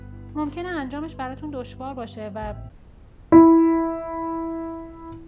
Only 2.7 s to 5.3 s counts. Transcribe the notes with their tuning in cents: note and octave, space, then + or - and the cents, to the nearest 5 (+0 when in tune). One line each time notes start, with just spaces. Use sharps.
E4 -5